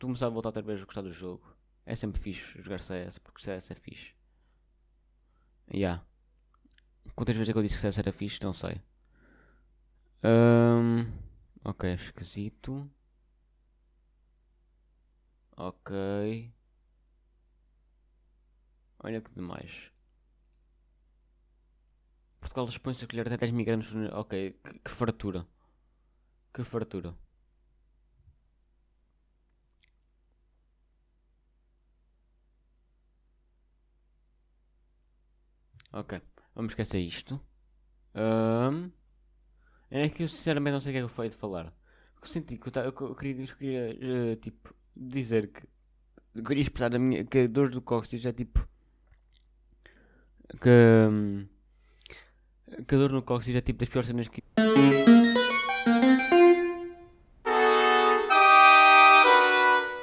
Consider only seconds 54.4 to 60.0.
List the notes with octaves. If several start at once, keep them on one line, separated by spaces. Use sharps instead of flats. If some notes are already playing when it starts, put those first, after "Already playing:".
A3
C#3
E5
A#3
A#6
B4
C#6
G5
A#3
C4
G5
F4
B3 D#4 F#4 G#4 A4
D#4 G4 E5 G5 D6 D#6
D4 F#4 A#4 B4